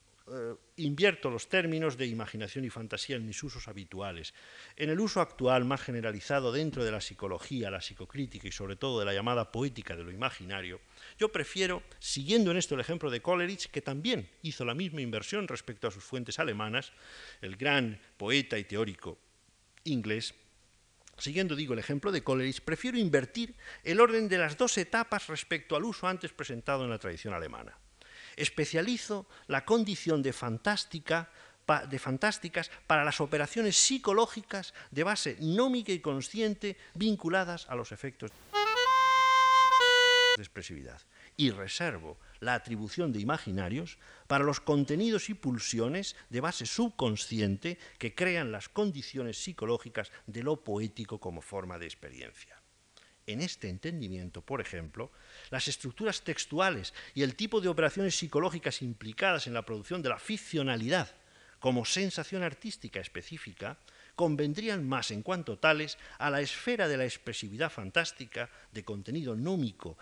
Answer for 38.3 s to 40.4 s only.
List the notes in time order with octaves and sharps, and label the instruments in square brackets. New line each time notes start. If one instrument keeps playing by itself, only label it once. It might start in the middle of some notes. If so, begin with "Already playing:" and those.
[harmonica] G#4
A4
B4
C5
C5
B4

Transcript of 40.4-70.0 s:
de expresividad. Y reservo la atribución de imaginarios para los contenidos y pulsiones de base subconsciente que crean las condiciones psicológicas de lo poético como forma de experiencia. En este entendimiento, por ejemplo, las estructuras textuales y el tipo de operaciones psicológicas implicadas en la producción de la ficcionalidad como sensación artística específica convendrían más en cuanto tales a la esfera de la expresividad fantástica de contenido nómico